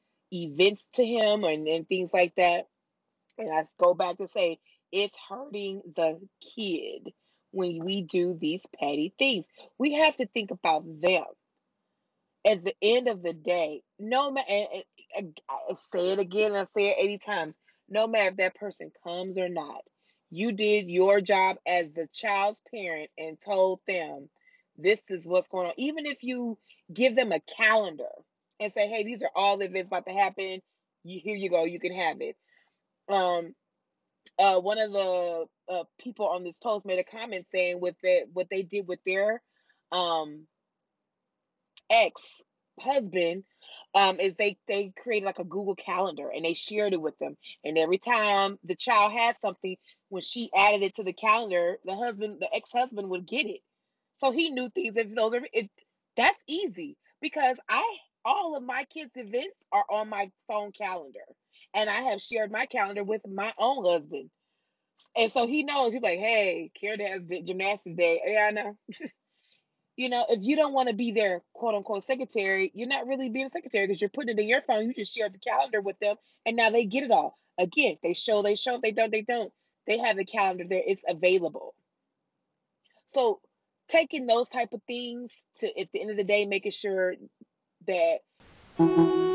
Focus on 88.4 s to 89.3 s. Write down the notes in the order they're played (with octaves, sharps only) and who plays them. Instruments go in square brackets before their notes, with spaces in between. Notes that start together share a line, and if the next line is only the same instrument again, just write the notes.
[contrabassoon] E3 [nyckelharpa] F#4
[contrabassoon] E3